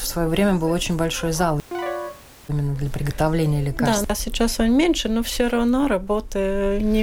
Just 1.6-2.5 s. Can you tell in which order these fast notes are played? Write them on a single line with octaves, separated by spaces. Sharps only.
F4 F#5 B5 D5 C#5